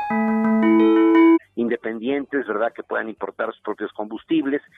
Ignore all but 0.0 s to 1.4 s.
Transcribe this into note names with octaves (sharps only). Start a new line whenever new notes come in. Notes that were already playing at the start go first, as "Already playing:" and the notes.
Already playing: G#5
A3
A3
A3
E4
A4
E4
E4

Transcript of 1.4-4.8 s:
independientes, ¿verdad?, que puedan importar sus propios combustibles